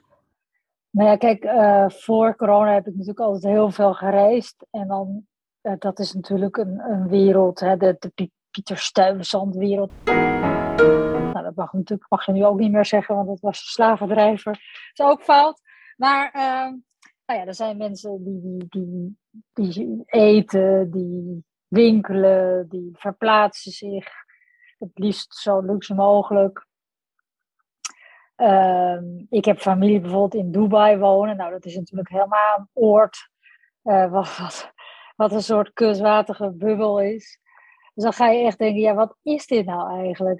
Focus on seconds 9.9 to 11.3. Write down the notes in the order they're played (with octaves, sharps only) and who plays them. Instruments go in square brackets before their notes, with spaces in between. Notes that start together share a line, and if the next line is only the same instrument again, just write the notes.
[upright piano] G#2 E3 B3 F#4 A#4 [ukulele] G#4
[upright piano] F#2 E3 G#3 C#4 E4
[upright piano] D#2 C#3 E3 A#3 D#4 [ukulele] A#4
[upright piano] C#3 E3 B3